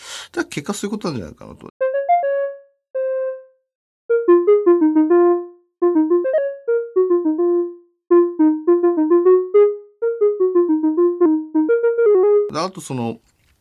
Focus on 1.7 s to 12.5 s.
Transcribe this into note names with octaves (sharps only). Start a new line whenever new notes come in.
C5
C#5
F5
C#5
C5
A#4
F4
G#4
F4
D#4
D#4
F4
F4
D#4
F4
C5
D#5
C#5
A#4
F#4
F4
D#4
F4
F4
D#4
F4
F4
D#4
F4
F#4
G#4
A#4
G#4
F#4
F4
D#4
D#4
F4
F4
D#4
D#4
A#4
A#4
A#4
G#4
F#4
G#4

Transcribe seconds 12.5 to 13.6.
であとその、